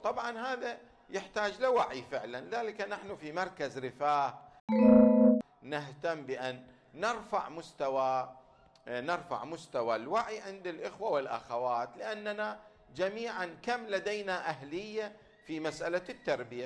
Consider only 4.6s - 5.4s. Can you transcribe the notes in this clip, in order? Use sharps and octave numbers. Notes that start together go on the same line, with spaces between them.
A3 B3 B4 C5 D#5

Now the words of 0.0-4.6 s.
طبعا هذا يحتاج لوعي فعلا. لذلك نحن في مركز رفاه